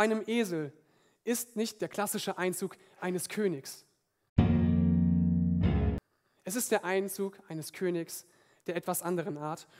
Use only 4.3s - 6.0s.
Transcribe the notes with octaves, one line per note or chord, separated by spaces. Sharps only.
F2 D#3 A#3
C#2 F#2 A2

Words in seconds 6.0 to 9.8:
Es ist der Einzug eines Königs der etwas anderen Art,